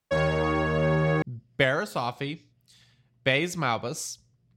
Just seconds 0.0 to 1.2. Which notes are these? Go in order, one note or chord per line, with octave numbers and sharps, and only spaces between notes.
D#2 D#3 C#5